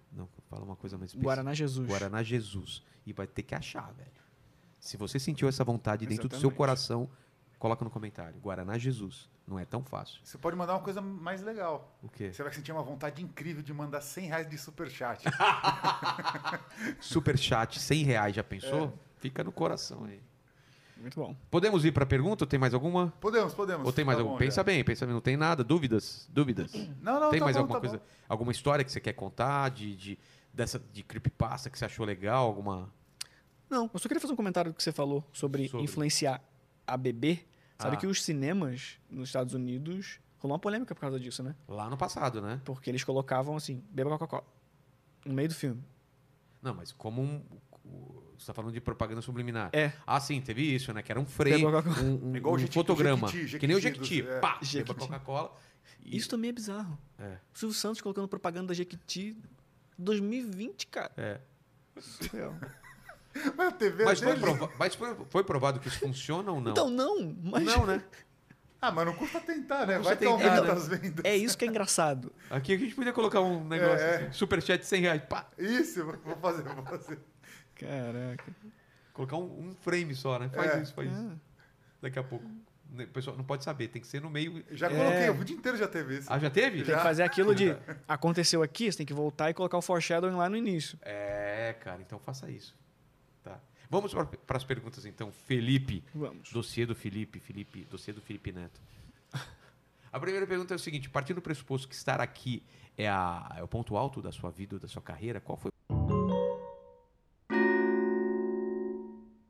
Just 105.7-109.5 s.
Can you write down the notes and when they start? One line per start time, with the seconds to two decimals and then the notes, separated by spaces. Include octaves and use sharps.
105.90 E2 A2 D3
106.08 F#3 G#4 C6
106.29 B4 C#5 A#5
107.50 A3 C#4 F4 F#4 A#5 A#6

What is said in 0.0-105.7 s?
Não, fala uma coisa mais específica. Guaraná Jesus. Guaraná Jesus. E vai ter que achar, velho. Se você sentiu essa vontade dentro do seu Exatamente. coração, coloca no comentário. Guaraná Jesus. Não é tão fácil. Você pode mandar uma coisa mais legal. O quê? Você vai sentir uma vontade incrível de mandar 100 reais de superchat. Super chat, 100 reais, já pensou? É. Fica no coração aí. Muito bom. Podemos ir pra pergunta? Ou tem mais alguma? Podemos, podemos. Ou tem mais Tá alguma? Pensa já. bem, pensa bem. Não tem nada? Dúvidas? Dúvidas? Não, não, tem tá mais bom, alguma tá coisa? bom. Alguma história que você quer contar de, de, dessa, de creepypasta que você achou legal? Alguma. Não, eu só queria fazer um comentário do que você falou sobre, Sobre. influenciar a beber. Sabe Ah. que os cinemas nos Estados Unidos rolou uma polêmica por causa disso, né? Lá no passado, né? Porque eles colocavam assim, beba Coca-Cola. No meio do filme. Não, mas como um. Você tá falando de propaganda subliminar. É. Ah, sim, teve isso, né? Que era um Coca-Cola. um, um, É igual o um Jequiti- fotograma. Jequiti, que nem o Jequiti Jequiti. é. Pá, beba Jequiti. Coca-Cola. E- Isso também é bizarro. É, O Silvio Santos colocando propaganda da Jequiti 2020, cara. é. Surreal. Mas a TV Mas, foi, prova- mas foi, foi provado que isso funciona ou não? Então não, mas Não, né? Ah, mas não custa tentar, né? Vai tentar, aumenta né? as vendas. é isso que é engraçado. Aqui a gente podia colocar um negócio É, é. assim, superchat 100 reais. Pá, Isso, vou fazer, vou fazer. Caraca. colocar um, um frame só, né? Faz É. isso, faz isso. Daqui a pouco. Né, O pessoal não pode saber, tem que ser no meio. Já É. coloquei, o vídeo inteiro já teve isso. Ah, já teve? Tem que fazer aquilo de aconteceu aqui, você tem que voltar e colocar o foreshadowing lá no início. É, cara, então faça isso. Tá. Vamos para as perguntas então. Felipe. Vamos. Dossiê do Felipe, Felipe, dossiê do Felipe Neto. A primeira pergunta é o seguinte: partindo do pressuposto que estar aqui é, a- é o ponto alto da sua vida, ou da sua carreira, qual foi